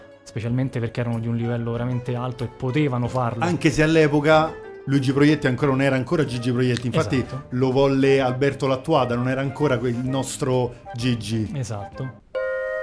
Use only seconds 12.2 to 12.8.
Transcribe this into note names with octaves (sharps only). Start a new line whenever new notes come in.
C5 D#5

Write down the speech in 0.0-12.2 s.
specialmente perché erano di un livello veramente alto e potevano farlo. Anche se all'epoca Luigi Proietti ancora non era ancora Gigi Proietti, infatti Esatto. lo volle Alberto Lattuada, non era ancora quel nostro Gigi. Esatto.